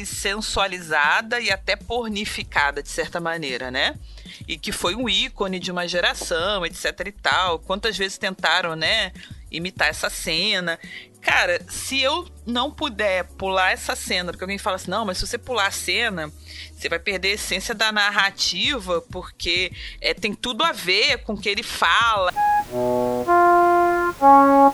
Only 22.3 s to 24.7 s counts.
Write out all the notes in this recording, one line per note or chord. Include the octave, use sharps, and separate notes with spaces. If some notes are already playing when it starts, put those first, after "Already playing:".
G#5
B2
F4
C#4